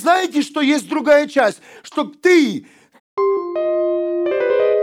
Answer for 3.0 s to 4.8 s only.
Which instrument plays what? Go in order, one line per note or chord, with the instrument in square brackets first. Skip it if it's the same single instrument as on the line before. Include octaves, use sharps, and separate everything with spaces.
[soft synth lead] G4 [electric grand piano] C6
[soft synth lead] F4
[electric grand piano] D#5
D5
[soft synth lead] G4 [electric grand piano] C5
[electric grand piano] B4
[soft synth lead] G#4 [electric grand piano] C5
[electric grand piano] D#5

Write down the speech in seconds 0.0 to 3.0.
знаете, что есть другая часть, что ты,